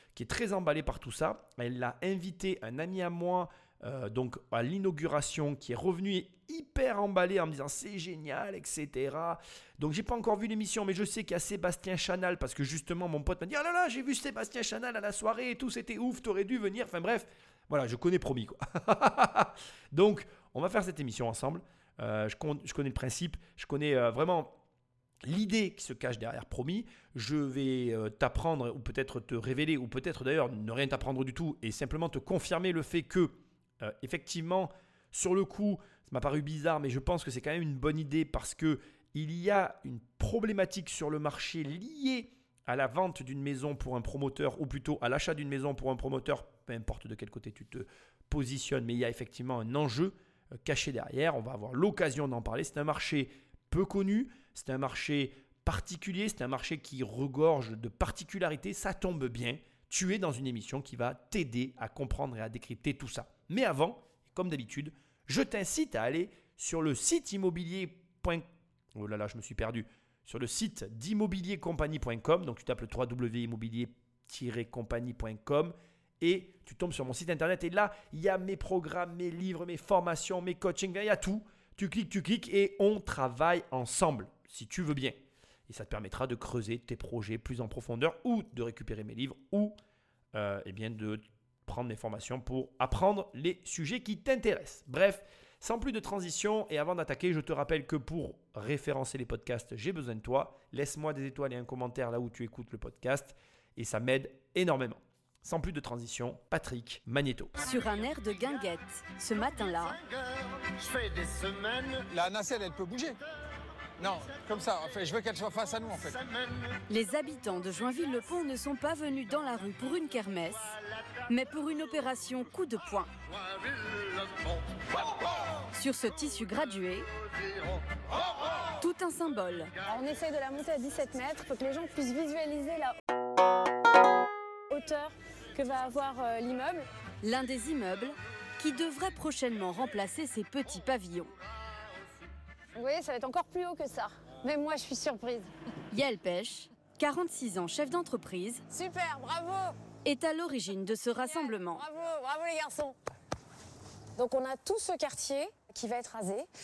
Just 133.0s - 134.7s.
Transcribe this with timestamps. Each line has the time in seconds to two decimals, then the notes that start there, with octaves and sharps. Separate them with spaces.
133.09 B2
133.37 F#3 B3
133.66 B2
133.85 A#4
133.94 F#3 B3
134.04 G#4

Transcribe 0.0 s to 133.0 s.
qui est très emballé par tout ça. Elle a invité un ami à moi euh, donc à l'inauguration qui est revenu hyper emballé en me disant c'est génial, etc. Donc j'ai pas encore vu l'émission, mais je sais qu'il y a Sébastien Chanal parce que justement mon pote m'a dit oh là là, j'ai vu Sébastien Chanal à la soirée et tout, c'était ouf, t'aurais dû venir. Enfin bref, voilà, je connais promis quoi. donc on va faire cette émission ensemble. Euh, je, connais le principe, je connais euh, vraiment l'idée qui se cache derrière Promis. Je vais euh, t'apprendre, ou peut-être te révéler, ou peut-être d'ailleurs ne rien t'apprendre du tout, et simplement te confirmer le fait que, effectivement, sur le coup, ça m'a paru bizarre, mais je pense que c'est quand même une bonne idée parce que il y a une problématique sur le marché liée à la vente d'une maison pour un promoteur, ou plutôt à l'achat d'une maison pour un promoteur, peu importe de quel côté tu te positionnes, mais il y a effectivement un enjeu caché derrière. On va avoir l'occasion d'en parler. C'est un marché peu connu, c'est un marché particulier, c'est un marché qui regorge de particularités. Ça tombe bien. Tu es dans une émission qui va t'aider à comprendre et à décrypter tout ça. Mais avant, comme d'habitude, je t'incite à aller sur le site immobilier. Oh là là, je me suis perdu. Sur le site d'immobiliercompagnie.com. Donc tu tapes le www.immobilier-compagnie.com et tu tombes sur mon site internet et là, il y a mes programmes, mes livres, mes formations, mes coachings, il y a tout. Tu cliques, tu cliques et on travaille ensemble, si tu veux bien. Et ça te permettra de creuser tes projets plus en profondeur ou de récupérer mes livres ou euh, eh bien de prendre mes formations pour apprendre les sujets qui t'intéressent. Bref, sans plus de transition et avant d'attaquer, je te rappelle que pour référencer les podcasts, j'ai besoin de toi. Laisse-moi des étoiles et un commentaire là où tu écoutes le podcast et ça m'aide énormément. Sans plus de transition, Patrick Magneto. Sur un air de guinguette, ce matin-là. La nacelle, elle peut bouger. Non, comme ça. je veux qu'elle soit face à nous, en fait. Les habitants de Joinville-le-Pont ne sont pas venus dans la rue pour une kermesse, mais pour une opération coup de poing. Sur ce tissu gradué, tout un symbole. on essaye de la monter à 17 mètres pour que les gens puissent visualiser la